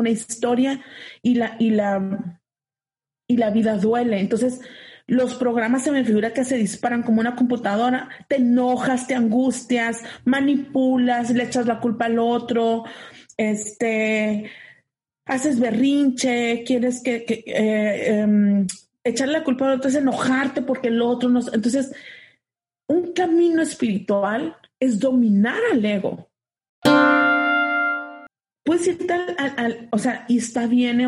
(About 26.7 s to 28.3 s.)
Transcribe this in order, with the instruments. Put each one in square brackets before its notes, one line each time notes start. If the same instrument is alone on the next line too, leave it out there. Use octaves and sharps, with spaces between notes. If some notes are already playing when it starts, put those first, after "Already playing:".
[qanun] C4 D4 [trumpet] F5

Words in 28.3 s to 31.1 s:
puedes irte al, o sea, y está bien, ¿eh?